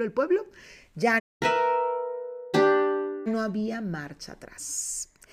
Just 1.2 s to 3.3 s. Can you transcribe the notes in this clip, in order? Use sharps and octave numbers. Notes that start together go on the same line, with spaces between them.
A#4 B4 E5
D4 G4 B5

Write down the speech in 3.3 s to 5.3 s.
no había marcha atrás.